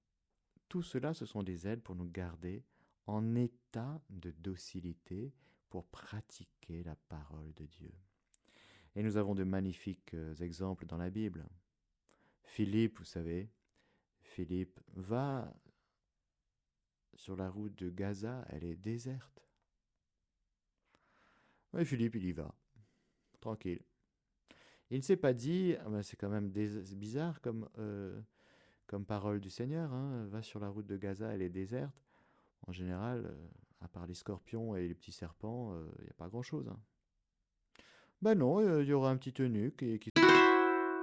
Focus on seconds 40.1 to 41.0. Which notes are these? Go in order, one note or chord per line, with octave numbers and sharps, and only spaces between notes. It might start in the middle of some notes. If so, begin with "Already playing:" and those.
E4
F#4
C5
E5